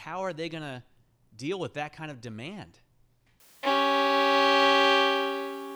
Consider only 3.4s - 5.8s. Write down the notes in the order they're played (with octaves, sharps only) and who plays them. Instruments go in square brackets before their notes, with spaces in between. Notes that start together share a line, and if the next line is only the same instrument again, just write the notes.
[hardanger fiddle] C#4 G4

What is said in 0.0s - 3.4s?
How are they going to deal with that kind of demand?